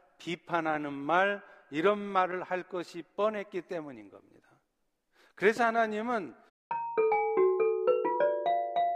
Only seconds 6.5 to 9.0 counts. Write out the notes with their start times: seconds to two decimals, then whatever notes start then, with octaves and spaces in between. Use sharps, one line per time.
6.71 A#5
6.98 A4
7.12 G#5
7.37 F#4
7.60 A4
7.87 B4
8.05 F4
8.20 D5
8.46 F5
8.76 F5